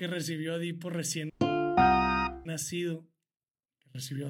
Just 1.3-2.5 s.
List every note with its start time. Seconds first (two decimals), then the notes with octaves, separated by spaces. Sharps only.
1.41 D3 F4
1.77 C2 F#5 A#5 D#6 F6 G6